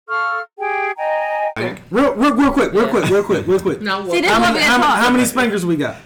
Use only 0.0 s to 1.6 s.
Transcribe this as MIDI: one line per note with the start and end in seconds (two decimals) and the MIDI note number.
0.08 0.40 69
0.08 0.40 77
0.08 0.40 85
0.08 0.40 89
0.58 0.91 67
0.58 0.91 68
0.58 0.91 79
0.96 1.48 75
0.96 1.48 79
0.96 1.48 80
0.96 1.48 82